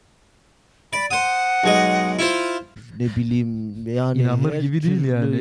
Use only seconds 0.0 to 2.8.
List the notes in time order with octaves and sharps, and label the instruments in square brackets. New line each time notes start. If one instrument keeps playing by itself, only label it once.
[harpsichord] D5 [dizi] B5
[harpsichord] C5 D#6 [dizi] F#5
[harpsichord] B1 G#3 D#5
E4 F4 C5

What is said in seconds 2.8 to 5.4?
ne bileyim yani İnanılır her gibi değil türlü- yani.